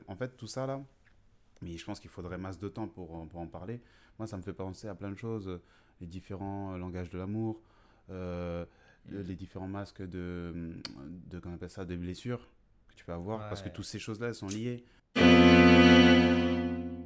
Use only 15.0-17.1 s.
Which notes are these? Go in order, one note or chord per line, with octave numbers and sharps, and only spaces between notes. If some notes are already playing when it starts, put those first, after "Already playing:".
F2 B3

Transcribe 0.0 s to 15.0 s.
En fait, tout ça là, mais je pense qu'il faudrait masse de temps pour, en- pour en parler. Moi, ça me fait penser à plein de choses. euh, Les différents euh, langages de l'amour, euh, le- les différents masques de, de, qu'on appelle ça, de blessures que tu peux avoir. Parce que toutes ces choses-là, elles sont liées.